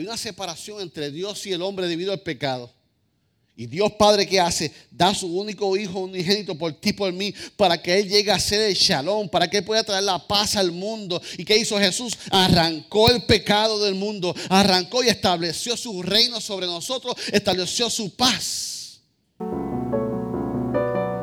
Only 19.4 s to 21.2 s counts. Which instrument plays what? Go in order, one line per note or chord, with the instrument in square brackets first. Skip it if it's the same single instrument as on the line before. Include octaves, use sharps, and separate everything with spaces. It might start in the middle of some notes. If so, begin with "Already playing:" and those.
Already playing: [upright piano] F#3 A3
C#2
B2
A3 C#5
F#3
C#2
B2
B3 D5
F#3 D5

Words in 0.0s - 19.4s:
una separación entre Dios y el hombre debido al pecado. Y Dios Padre, ¿qué hace? Da su único hijo unigénito por ti, por mí, para que Él llegue a ser el shalom, para que Él pueda traer la paz al mundo. ¿Y qué hizo Jesús? Arrancó el pecado del mundo, arrancó y estableció su reino sobre nosotros, estableció su paz.